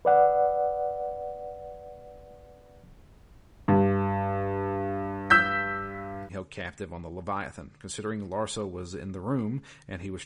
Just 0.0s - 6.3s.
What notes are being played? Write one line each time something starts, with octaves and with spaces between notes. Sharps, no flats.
B4 D5 F#5
G2
E6 G6 B6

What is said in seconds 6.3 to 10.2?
held captive on the Leviathan. Considering Larsa was in the room, and he was